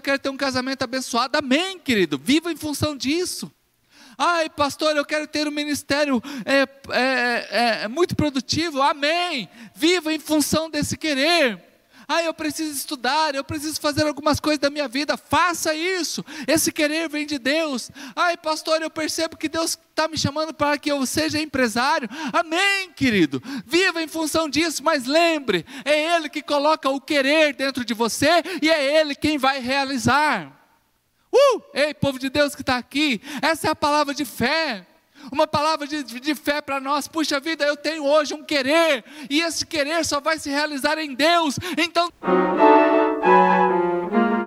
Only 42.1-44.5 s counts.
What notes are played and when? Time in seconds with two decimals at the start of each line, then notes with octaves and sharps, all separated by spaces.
42.23 F#3 C4 D#4 F4
42.56 D4 D#4 F#4 A4 E5 A5
43.23 F#3 F#4 B4 G#5 A5 B5
43.69 F3
44.10 G#3 A#3 F4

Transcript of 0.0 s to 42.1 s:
quero ter um casamento abençoado. Amém, querido. Viva em função disso. Ai, pastor, eu quero ter um ministério é, é, é, muito produtivo. Amém. Viva em função desse querer. Ah, eu preciso estudar, eu preciso fazer algumas coisas da minha vida. Faça isso. Esse querer vem de Deus. Ai, pastor, eu percebo que Deus está me chamando para que eu seja empresário. Amém, querido. Viva em função disso, mas lembre: é Ele que coloca o querer dentro de você e é Ele quem vai realizar. Uh! Ei, povo de Deus que está aqui, essa é a palavra de fé uma palavra de, de fé para nós. Puxa vida, eu tenho hoje um querer, e esse querer só vai se realizar em Deus. Então